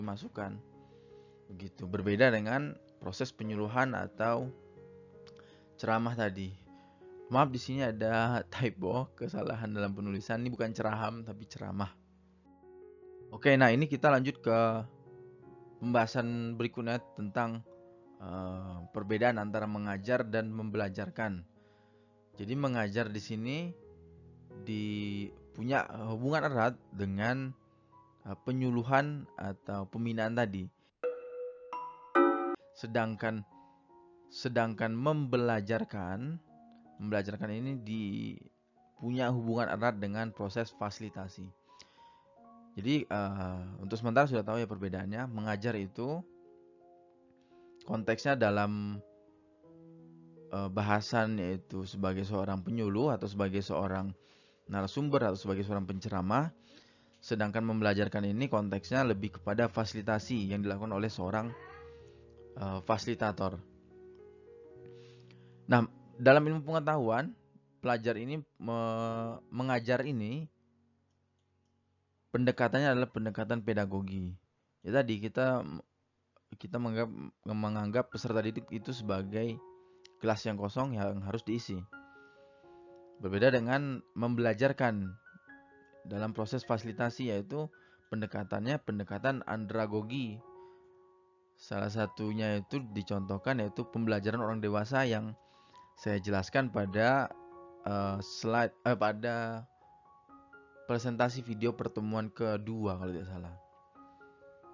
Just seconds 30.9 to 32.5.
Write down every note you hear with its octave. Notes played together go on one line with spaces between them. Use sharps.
B4
B5
C#4 D4 F4 A4 C#5 E6